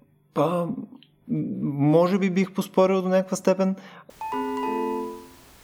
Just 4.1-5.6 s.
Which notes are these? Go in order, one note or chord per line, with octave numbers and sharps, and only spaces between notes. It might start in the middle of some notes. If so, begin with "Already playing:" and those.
A5
C4 G#4 B5
B5
A3 C4 F4 A4 A5